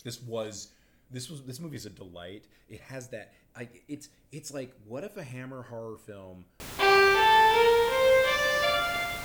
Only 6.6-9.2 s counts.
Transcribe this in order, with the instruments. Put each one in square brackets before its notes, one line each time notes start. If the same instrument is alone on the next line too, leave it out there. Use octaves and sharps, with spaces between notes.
[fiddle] G4
A4
A#4
C5
D5
F5